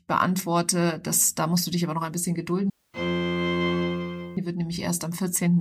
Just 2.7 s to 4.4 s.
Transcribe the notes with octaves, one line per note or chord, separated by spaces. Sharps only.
F2 C5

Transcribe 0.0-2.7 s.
beantworte. Das, da musst du dich aber noch ein bisschen gedulden.